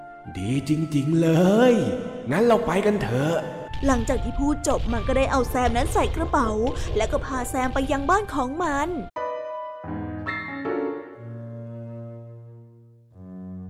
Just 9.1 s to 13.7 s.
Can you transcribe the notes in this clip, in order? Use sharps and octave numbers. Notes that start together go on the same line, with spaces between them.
B4 D5 D#5 B5
E2 G#2
C#6 E6 A6 A#6 C7
C#4
C#4 D4 F4 F#4 A4 A#4
A#2
F#2